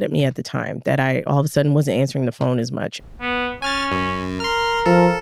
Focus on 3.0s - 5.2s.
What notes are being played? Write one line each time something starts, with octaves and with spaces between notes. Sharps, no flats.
B3
C#4 G#5 F6 A6
F#2
A#4 C6 F6
F3 A4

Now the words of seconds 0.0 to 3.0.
at me at the time that I all of a sudden wasn't answering the phone as much